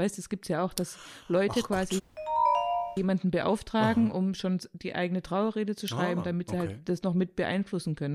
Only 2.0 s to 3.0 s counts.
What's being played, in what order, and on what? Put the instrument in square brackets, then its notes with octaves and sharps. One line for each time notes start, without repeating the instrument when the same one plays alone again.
[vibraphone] D#5
A#5
B5
D5
F5